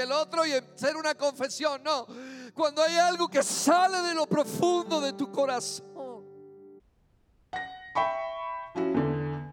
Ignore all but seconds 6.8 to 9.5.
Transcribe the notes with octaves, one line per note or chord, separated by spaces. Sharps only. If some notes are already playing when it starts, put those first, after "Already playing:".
F#5 A#6
E5 G5 B5 C#6
F3 C#4 E4 F#4
E2 D3